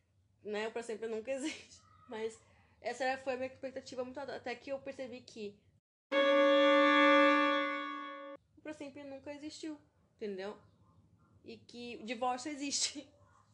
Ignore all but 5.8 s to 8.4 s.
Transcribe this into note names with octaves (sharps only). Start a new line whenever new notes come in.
D4 C#5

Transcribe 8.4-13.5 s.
o pra sempre nunca existiu. Entendeu? E que o divórcio existe.